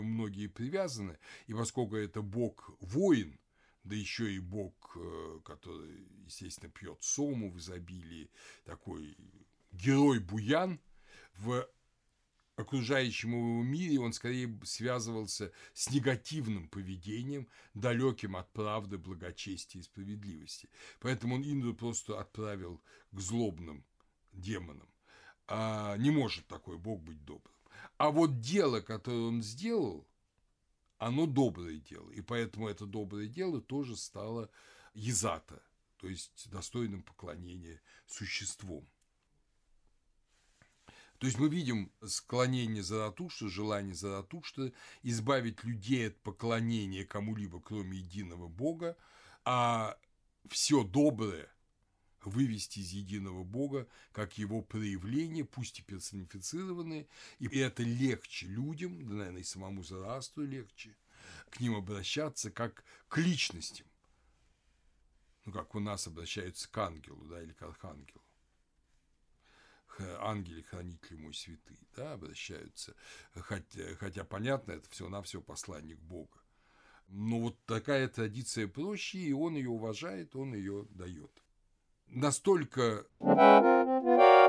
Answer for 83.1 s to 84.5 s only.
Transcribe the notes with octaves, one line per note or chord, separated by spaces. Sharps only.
D3 F#3 G#3 A#3 C4 D4
G#3 C#4 B4 E5 F#5 G5
C4 F4 A#4
C4
B3 F4
F#4 A#4 C#5 D5 F5 G5